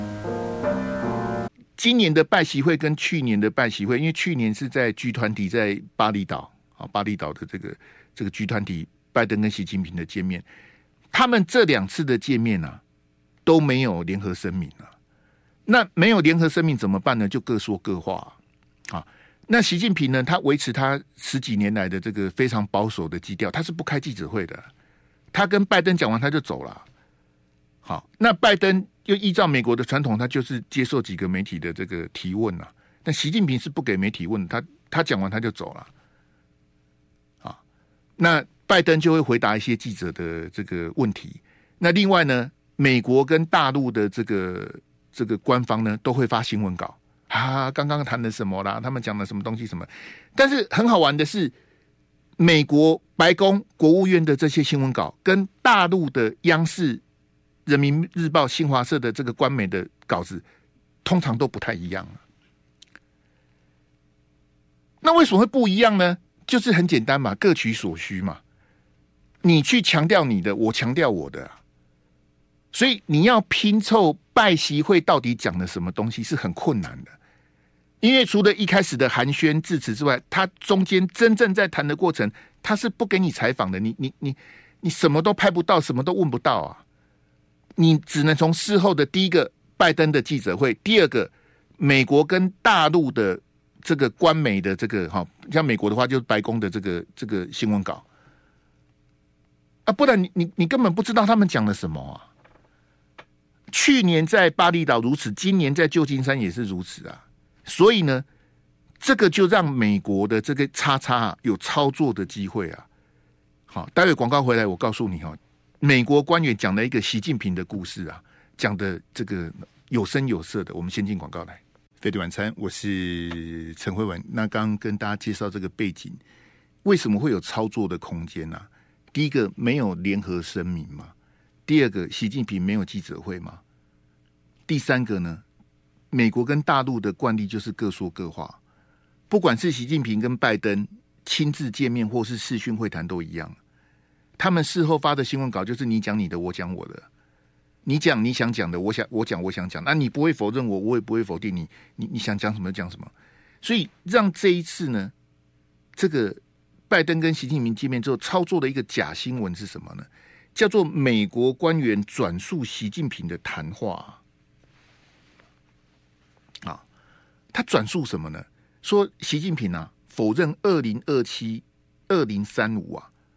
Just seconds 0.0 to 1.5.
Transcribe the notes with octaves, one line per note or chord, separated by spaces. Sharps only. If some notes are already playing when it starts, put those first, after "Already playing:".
Already playing: G#2
F3 A#3
C2 D5
A#2 F#3 A3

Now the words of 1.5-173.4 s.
今年的拜习会跟去年的拜习会，因为去年是在 G 团体在巴厘岛啊，巴厘岛的这个 这个 G 团体拜登跟习近平的见面，他们这两次的见面啊都没有联合声明啊。那没有联合声明怎么办呢？就各说各话啊。那习近平呢？他维持他十几年来的这个非常保守的基调，他是不开记者会的。他跟拜登讲完他就走了。好，那拜登又依照美国的传统，他就是接受几个媒体的这个提问啊。但习近平是不给媒体问，他他讲完他就走了。啊，那拜登就会回答一些记者的这个问题。那另外呢，美国跟大陆的这个这个官方呢，都会发新闻稿啊。刚刚谈的什么啦？他们讲的什么东西？什么？但是很好玩的是，美国白宫国务院的这些新闻稿跟大陆的央视。人民日报、新华社的这个官媒的稿子，通常都不太一样啊。那为什么会不一样呢？就是很简单嘛，各取所需嘛。你去强调你的，我强调我的。所以你要拼凑拜习会到底讲了什么东西是很困难的，因为除了一开始的寒暄致辞之外，他中间真正在谈的过程，他是不给你采访的。你你你你什么都拍不到，什么都问不到啊。你只能从事后的第一个拜登的记者会，第二个美国跟大陆的这个官媒的这个哈，像美国的话就是白宫的这个这个新闻稿啊，不然你你你根本不知道他们讲了什么啊。去年在巴厘岛如此，今年在旧金山也是如此啊。所以呢，这个就让美国的这个叉叉有操作的机会啊。好，待会广告回来，我告诉你哈。美国官员讲了一个习近平的故事啊，讲的这个有声有色的。我们先进广告来，飞碟晚餐，我是陈慧文。那刚刚跟大家介绍这个背景，为什么会有操作的空间呢、啊？第一个没有联合声明嘛，第二个习近平没有记者会嘛，第三个呢，美国跟大陆的惯例就是各说各话，不管是习近平跟拜登亲自见面或是视讯会谈都一样。他们事后发的新闻稿就是你讲你的，我讲我的。你讲你想讲的，我想我讲我想讲。那你不会否认我，我也不会否定你。你你想讲什么讲什么。所以让这一次呢，这个拜登跟习近平见面之后操作的一个假新闻是什么呢？叫做美国官员转述习近平的谈话啊。他转述什么呢？说习近平啊否认二零二七、二零三五啊。